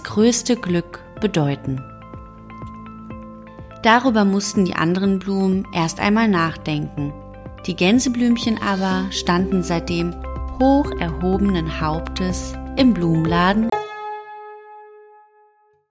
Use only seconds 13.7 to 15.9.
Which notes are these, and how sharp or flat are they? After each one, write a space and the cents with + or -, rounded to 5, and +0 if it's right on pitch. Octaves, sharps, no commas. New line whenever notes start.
G#4 +25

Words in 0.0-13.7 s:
größte Glück bedeuten. Darüber mussten die anderen Blumen erst einmal nachdenken. Die Gänseblümchen aber standen seitdem hoch erhobenen Hauptes im Blumenladen